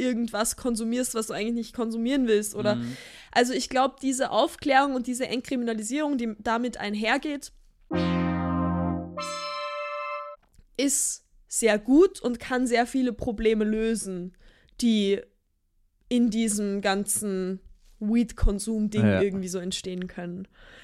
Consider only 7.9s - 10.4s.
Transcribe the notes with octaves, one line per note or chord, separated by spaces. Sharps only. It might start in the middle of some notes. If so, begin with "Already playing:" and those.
F2 F3 C4 D#4
D5 C6 E6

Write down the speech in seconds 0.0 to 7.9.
irgendwas konsumierst, was du eigentlich nicht konsumieren willst oder also ich glaube, diese Aufklärung und diese Entkriminalisierung, die damit einhergeht,